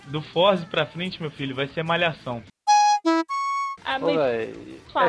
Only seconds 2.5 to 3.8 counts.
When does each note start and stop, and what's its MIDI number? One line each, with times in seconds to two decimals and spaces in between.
2.67 2.95 80
3.05 3.21 64
3.29 3.72 85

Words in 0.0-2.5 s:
Do Forze pra frente, meu filho, vai ser malhação.